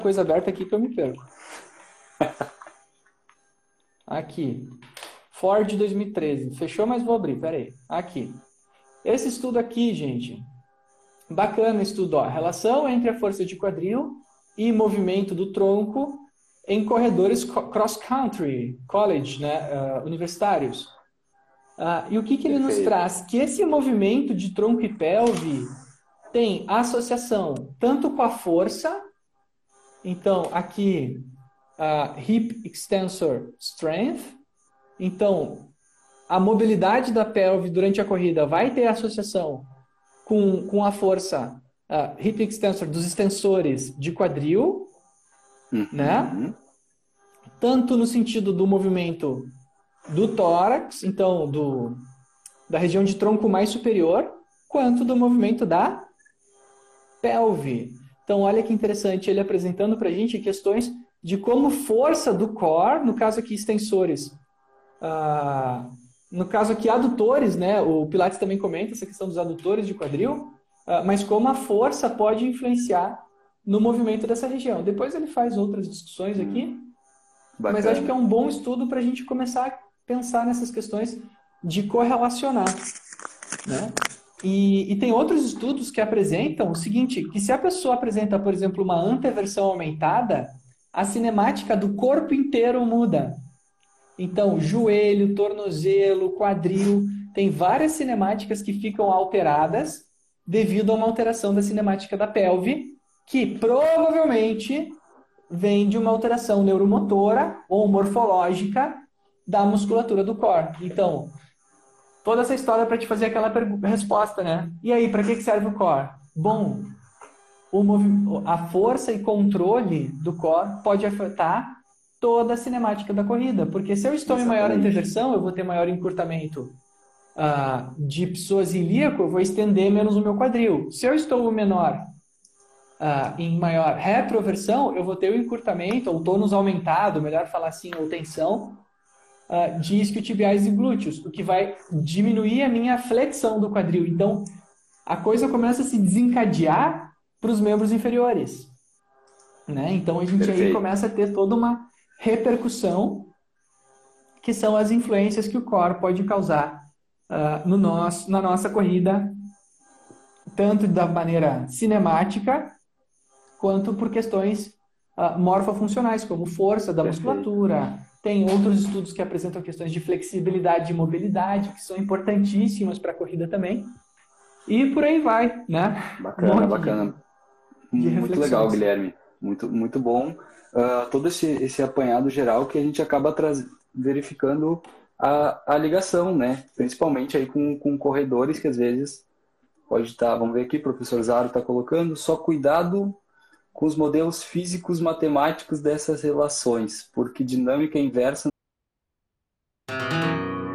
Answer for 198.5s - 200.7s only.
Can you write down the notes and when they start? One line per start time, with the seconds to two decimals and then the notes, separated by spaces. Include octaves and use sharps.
199.88 C3
199.99 B2
200.11 E3
200.22 F#2